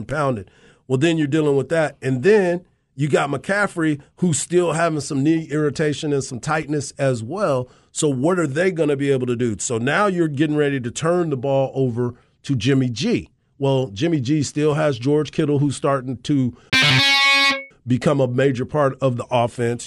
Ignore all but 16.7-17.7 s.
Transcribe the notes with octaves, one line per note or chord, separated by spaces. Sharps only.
C4
D3
C3
C#4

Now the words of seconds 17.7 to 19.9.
become a major part of the offense.